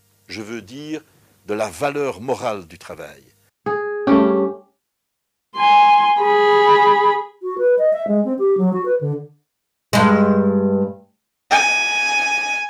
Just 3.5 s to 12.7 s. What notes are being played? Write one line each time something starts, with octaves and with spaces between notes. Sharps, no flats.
G#4
G2 A3 C#4 G4
G#5 C6
G#4 B5
F#4
B4
D#5
E5
G#3
C4
G4
F#3
F#4
B4
D3
G2 G#3
G#5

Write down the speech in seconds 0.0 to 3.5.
Je veux dire de la valeur morale du travail.